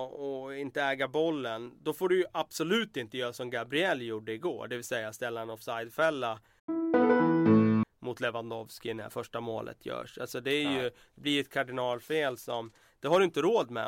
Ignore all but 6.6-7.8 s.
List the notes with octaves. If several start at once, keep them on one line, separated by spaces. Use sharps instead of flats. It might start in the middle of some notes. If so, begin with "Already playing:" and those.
E4
B3 B4
A4
B4
E3
A2